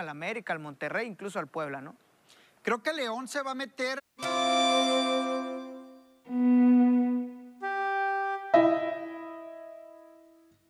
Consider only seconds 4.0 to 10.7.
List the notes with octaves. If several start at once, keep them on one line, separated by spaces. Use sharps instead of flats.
C4 E4 F4 D6
B3
G4
E4 D#5 E5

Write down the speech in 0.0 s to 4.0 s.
al América, al Monterrey, incluso al Puebla, ¿no? Creo que León se va a meter